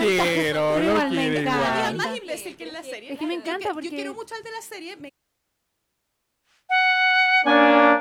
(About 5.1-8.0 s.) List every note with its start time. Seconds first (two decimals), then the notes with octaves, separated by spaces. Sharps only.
6.70 F#5
7.45 A#3 C#4 D4 G#5